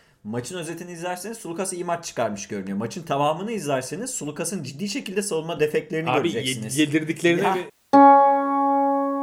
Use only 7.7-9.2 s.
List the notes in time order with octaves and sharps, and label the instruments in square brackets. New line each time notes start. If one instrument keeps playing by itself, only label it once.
[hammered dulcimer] C#4